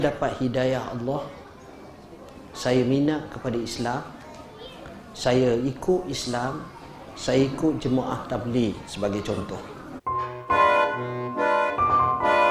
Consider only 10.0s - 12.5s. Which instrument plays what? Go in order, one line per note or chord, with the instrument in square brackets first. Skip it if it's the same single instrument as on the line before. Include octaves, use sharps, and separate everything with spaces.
[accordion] B2 [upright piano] C6
[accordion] G#3 D4 F4 B4 [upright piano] C6
[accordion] B2
G#3 D4 F4 B4
[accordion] B2 [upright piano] D6
[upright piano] D6
C6
[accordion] G#3 D4 F4 B4 [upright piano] B5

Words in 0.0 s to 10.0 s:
dapat hidayah Allah. Saya minat kepada Islam. Saya ikut Islam. Saya ikut jemaah tabligh sebagai contoh.